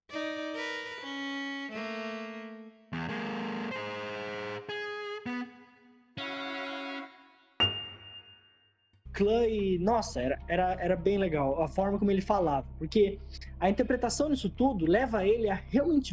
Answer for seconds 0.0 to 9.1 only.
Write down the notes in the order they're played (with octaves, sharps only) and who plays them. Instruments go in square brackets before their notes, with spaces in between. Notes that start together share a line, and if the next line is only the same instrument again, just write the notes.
[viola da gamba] D#4 D5
A#4 B4
C#4
A3 A#3
[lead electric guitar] E2
G#3 A#3
G#4 C5
G#4
B3
[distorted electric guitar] C#4 [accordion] E4 F#4 F5
[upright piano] F7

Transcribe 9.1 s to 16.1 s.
clã e, nossa, era, era, era bem legal a forma como ele falava, porque a interpretação disso tudo leva ele a realmente